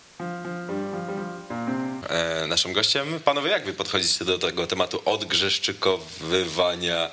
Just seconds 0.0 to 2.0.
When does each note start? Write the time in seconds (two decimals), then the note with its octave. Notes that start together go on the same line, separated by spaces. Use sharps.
0.20 F3
0.45 F3
0.68 G2 G3
0.93 F3
1.08 G3
1.17 F3
1.50 A#2 A#3
1.67 C3 C4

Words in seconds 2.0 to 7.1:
e, naszym gościem. Panowie, jak wy podchodzicie do tego tematu odgrzeszczykowywania